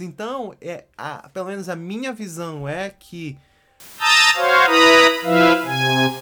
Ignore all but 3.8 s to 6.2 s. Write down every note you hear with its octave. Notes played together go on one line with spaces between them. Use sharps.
A5 A#5 D#6 E6 G6 A6
F#4 C5 C#5 F5
E4 B4 A#5 B5 D#6
F3 E4 B4 E5 F5
C3 G#5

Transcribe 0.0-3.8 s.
Então, é, a, pelo menos a minha visão é que